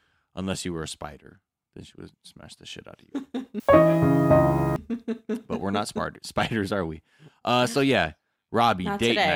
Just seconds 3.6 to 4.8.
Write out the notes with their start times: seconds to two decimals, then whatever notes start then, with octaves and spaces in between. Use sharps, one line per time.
3.69 C#5
3.73 E3 D#5
4.02 C#3
4.30 C#2 D#5